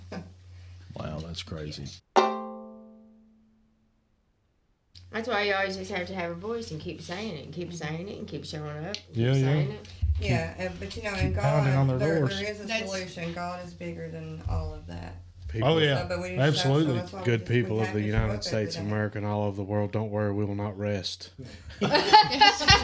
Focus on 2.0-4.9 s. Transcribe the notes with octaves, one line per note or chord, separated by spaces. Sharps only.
A3 G4 C5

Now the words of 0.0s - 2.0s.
know? Wow, that's crazy.